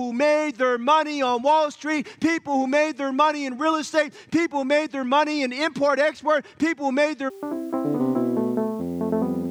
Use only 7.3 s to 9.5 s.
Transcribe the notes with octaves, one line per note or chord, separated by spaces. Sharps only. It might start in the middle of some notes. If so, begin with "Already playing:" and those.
Already playing: G4
D4
C4 E4
C4 E4
D3
C3 B3 D4
B2 C4 E4
A3
A3
F2
A3
A3
G3 B3